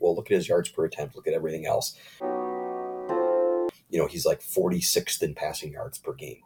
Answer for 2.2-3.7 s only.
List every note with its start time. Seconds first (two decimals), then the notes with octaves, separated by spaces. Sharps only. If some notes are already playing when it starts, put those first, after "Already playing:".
Already playing: F#3 B3 C#4 D#4 G4
3.09 C4 F4 A4